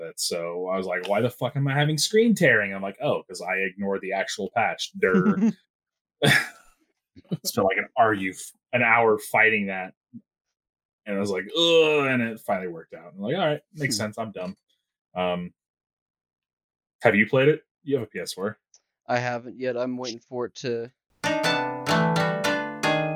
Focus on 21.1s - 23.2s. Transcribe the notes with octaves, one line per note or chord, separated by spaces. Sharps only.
D4 D#4
C3 B3 D4 A5
D3 E3 A3
G3 F#4
D4 F4 B4
D#3 D4 G#4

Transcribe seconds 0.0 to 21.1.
it. So I was like, why the fuck am I having screen tearing? I'm like, oh, because I ignored the actual patch. There, spent like an argue an hour fighting that, and I was like, oh, and it finally worked out. I'm like, all right, makes Hmm. sense. I'm done. Um, have you played it? You have a PS4. I haven't yet. I'm waiting for it to.